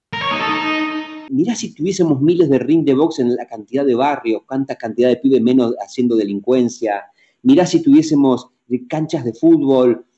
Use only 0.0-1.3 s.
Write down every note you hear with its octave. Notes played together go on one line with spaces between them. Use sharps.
A#4
C#5
D#4
A4
D#4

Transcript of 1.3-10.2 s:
mirá si tuviésemos miles de ring de box en la cantidad de barrios, cuánta cantidad de pibes menos haciendo delincuencia. Mirá si tuviésemos canchas de fútbol,